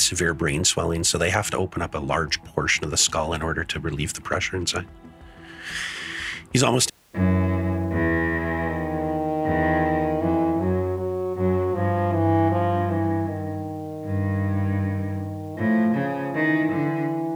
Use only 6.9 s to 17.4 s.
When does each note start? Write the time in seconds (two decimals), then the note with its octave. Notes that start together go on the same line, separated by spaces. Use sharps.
7.15 F#2 E3
7.91 E2
8.68 D#3
9.45 E2
10.21 F2 E3
10.59 F#2 F#3
10.98 F#3
11.36 F#2 F#3
11.74 G2 F3
12.13 G2 E3
12.51 F3
12.89 E3
13.27 D#3
14.05 G2
15.57 A2 F3
15.95 C#3 F3
16.33 D#3 E3
16.72 D3